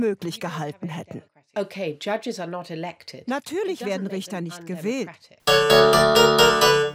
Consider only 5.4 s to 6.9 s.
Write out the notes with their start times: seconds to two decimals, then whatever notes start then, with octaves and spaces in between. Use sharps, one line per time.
5.48 D3 C#5
5.70 D2 C#5
5.93 D2 D5
6.15 D2 A#4
6.39 D3 A#4
6.61 D3 B4